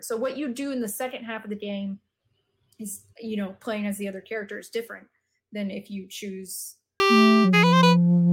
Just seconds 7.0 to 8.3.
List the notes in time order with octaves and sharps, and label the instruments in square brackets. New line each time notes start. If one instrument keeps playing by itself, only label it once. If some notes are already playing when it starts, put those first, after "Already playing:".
Already playing: [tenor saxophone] G4
[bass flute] A#3
A3
F#3
[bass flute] F3 [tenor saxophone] G#4
[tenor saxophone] B4
C5
B4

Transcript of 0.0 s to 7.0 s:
So what you do in the second half of the game is you know playing as the other character is different than if you choose